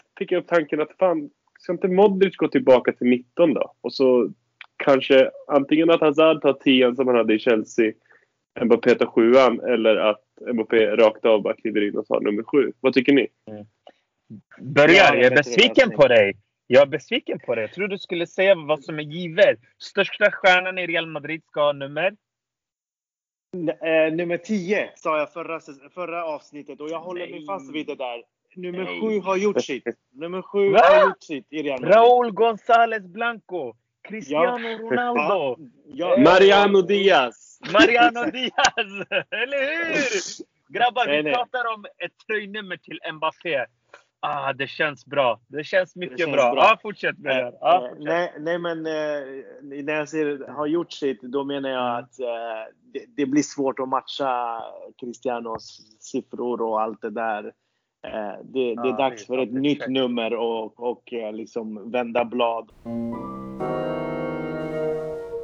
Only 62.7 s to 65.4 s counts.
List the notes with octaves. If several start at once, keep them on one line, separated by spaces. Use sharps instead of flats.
A#2
C2 B5 D6
E2 D#3 F#3 A3 C5
A#4